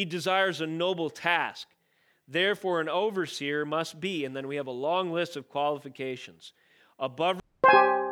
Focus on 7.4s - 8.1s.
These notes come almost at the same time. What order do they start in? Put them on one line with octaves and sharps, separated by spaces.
C5 G#5 G4